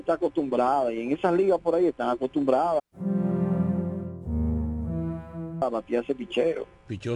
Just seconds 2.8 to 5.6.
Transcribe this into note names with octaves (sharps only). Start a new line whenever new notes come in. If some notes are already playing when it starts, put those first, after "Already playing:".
F#2 C3 F3 G3
D#2 G#2
E3